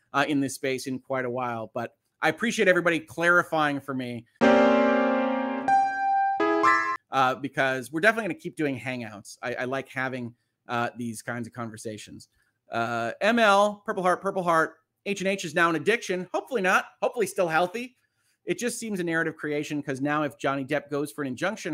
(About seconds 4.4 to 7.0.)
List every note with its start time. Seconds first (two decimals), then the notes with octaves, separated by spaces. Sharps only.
4.41 A#3 C4 C#4 G4 C5 D5
5.68 G5
6.40 E4 G#4
6.63 C6 D6 E6 G#6 A6 B6